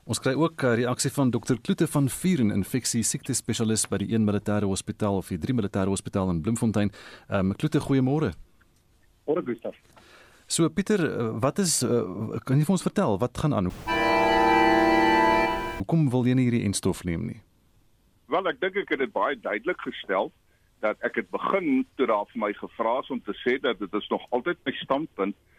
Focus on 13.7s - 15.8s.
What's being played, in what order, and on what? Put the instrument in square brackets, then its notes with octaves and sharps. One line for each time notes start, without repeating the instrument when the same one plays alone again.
[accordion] G2 A#2 E4 G5 A5 B5